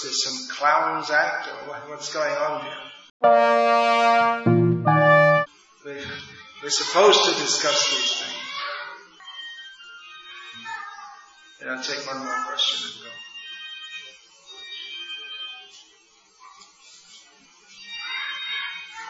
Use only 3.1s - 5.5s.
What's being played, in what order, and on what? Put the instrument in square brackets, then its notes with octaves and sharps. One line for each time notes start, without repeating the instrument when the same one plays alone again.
[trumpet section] A#3 [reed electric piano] D5 F5
[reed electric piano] A#2 E3 F4
[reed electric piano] D#3 F#5 G#5 [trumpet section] D5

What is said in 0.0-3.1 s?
this, some clown's act or what, what's going on here?